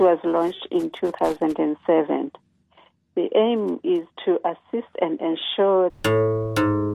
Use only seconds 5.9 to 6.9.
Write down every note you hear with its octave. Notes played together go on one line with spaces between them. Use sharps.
A2
G#2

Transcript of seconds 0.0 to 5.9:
was launched in 2007. The aim is to assist and ensure